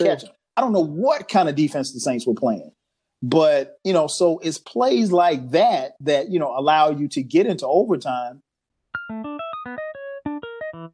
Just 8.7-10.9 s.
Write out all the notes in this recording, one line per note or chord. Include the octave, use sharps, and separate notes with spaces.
F6
A3
D4
E5
D#6
B3
D#5
C#5
D4
A#4
D#5
E3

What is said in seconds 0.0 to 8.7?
to catch him. I don't know what kind of defense the Saints were playing. But, you know, so it's plays like that that, you know, allow you to get into overtime